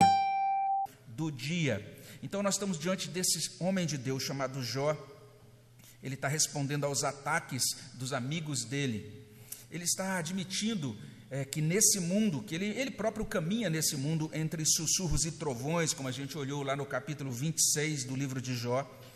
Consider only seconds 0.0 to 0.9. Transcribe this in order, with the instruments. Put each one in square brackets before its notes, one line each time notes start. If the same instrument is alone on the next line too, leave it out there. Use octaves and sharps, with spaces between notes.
[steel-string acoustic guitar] G5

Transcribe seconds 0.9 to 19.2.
do dia. Então nós estamos diante desse homem de Deus chamado Jó. Ele está respondendo aos ataques dos amigos dele. Ele está admitindo é, que nesse mundo, que ele, ele próprio caminha nesse mundo entre sussurros e trovões, como a gente olhou lá no capítulo 26 do livro de Jó.